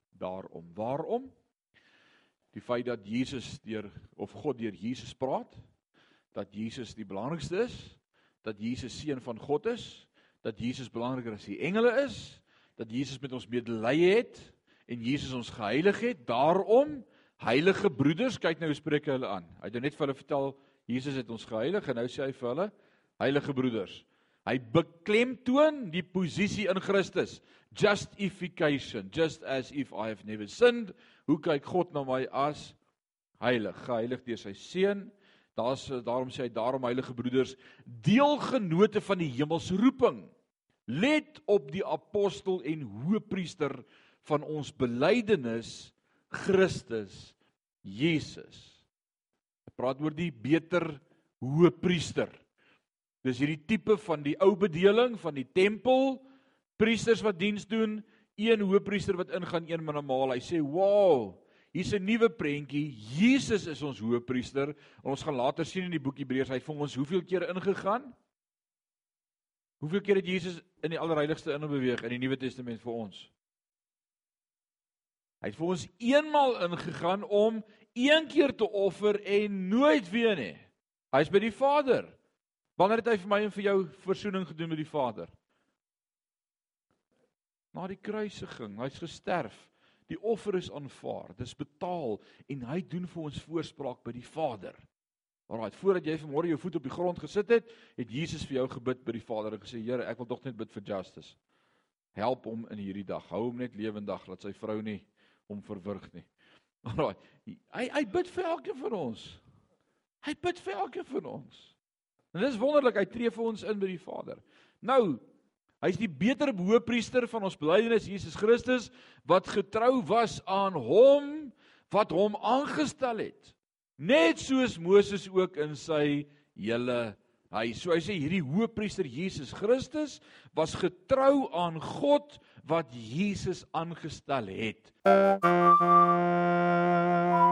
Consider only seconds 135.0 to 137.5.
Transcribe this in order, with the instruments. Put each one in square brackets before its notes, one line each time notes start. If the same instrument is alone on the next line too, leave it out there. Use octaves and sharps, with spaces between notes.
[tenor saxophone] G3 [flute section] F5
[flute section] G5
[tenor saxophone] F3 [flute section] D6
[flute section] D6
[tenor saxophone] F3
[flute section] B5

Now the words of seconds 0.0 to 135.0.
Daarom. Waarom? Die feit dat Jesus deur of God deur Jesus praat, dat Jesus die belangrikste is, dat Jesus seun van God is, dat Jesus belangriker as die engele is, dat Jesus met ons medelee het en Jesus ons geheilig het. Daarom heilige broeders, kyk nou hoe spreek hy hulle aan. Hy het nou net vir hulle vertel Jesus het ons geheilig en nou sê hy vir hulle heilige broeders. Hy beklemtoon die posisie in Christus. Justification, just as if I have never sinned. Hoe kyk God na my as heilig, geheilig deur sy seun? Daar's daarom sê hy daarom heilige broeders, deelgenote van die hemelse roeping. Let op die apostel en hoëpriester van ons belydenis Christus Jesus. Hy praat oor die beter hoëpriester. Dis hierdie tipe van die ou bedeling van die tempel, priesters wat diens doen, een hoëpriester wat ingaan een min normaal. Hy sê, "Wow, hier's 'n nuwe prentjie. Jesus is ons hoëpriester." Ons gaan later sien in die boek Hebreërs hy het vir ons hoeveel keer ingegaan? Hoeveel keer het Jesus in die allerheiligste inbeweeg in die Nuwe Testament vir ons? Hy het vir ons eenmal ingegaan om een keer te offer en nooit weer nie. Hy's by die Vader. Wanneer het hy vir my en vir jou verzoening gedoen met die Vader? Na die kruisiging, hy's gesterf. Die offer is aanvaar, dit is betaal en hy doen vir ons voorspraak by die Vader. Alraai, voordat jy vanmôre jou voet op die grond gesit het, het Jesus vir jou gebid by die Vader en gesê: "Here, ek wil tog net bid vir Justice. Help hom in hierdie dag. Hou hom net lewendig, laat sy vrou nie hom verwrig nie." Alraai, hy hy bid vir elkeen van ons. Hy bid vir elkeen van ons. En dis wonderlik, hy tree vir ons in by die Vader. Nou, hy's die beter hoëpriester van ons belydenis Jesus Christus wat getrou was aan hom wat hom aangestel het. Net soos Moses ook in sy hele hy so hy sê hierdie hoëpriester Jesus Christus was getrou aan God wat Jesus aangestel het.